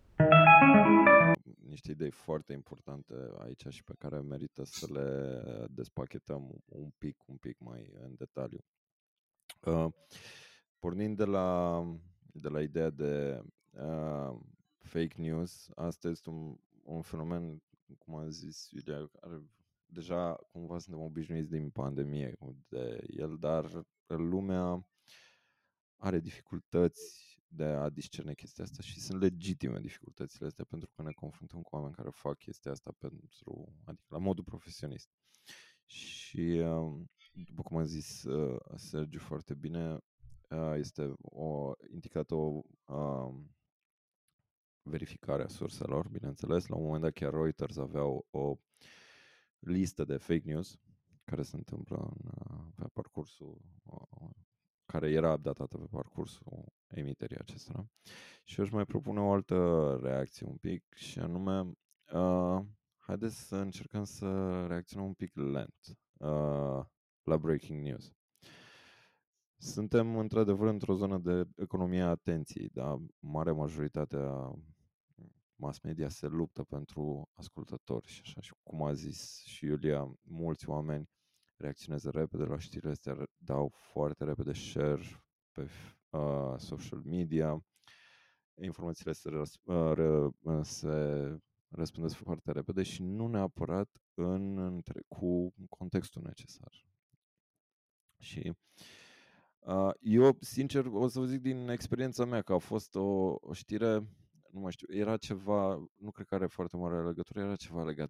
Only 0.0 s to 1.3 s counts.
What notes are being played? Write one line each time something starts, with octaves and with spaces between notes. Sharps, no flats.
D#3
E5
G#5
C#4
G#3
E4
D5
E3